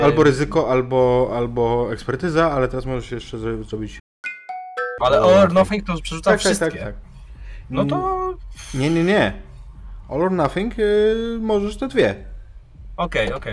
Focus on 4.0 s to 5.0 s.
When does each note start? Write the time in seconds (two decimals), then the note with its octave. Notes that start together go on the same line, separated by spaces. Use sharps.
4.24 F#6 C7 D#7
4.49 F#5
4.77 B4 E6 G6 A6